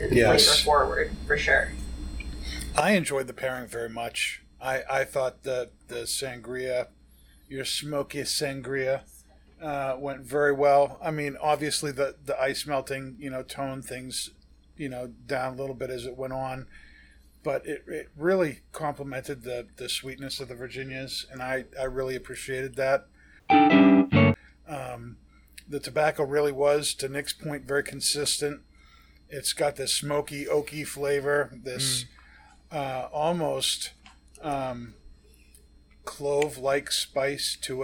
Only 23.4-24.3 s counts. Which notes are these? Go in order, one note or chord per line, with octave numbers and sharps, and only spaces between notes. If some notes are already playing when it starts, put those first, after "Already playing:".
D4 D#4 A4 G5
G3 C#4 D4 G4 B4 E5
G2 D3 F#3 A3 A#3 C#5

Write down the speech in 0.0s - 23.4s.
and Yes. flavor forward for sure. I enjoyed the pairing very much. I, I thought that the sangria, your smoky sangria, uh, went very well. I mean, obviously the the ice melting, you know, toned things, you know, down a little bit as it went on, but it, it really complemented the the sweetness of the Virginias, and I I really appreciated that.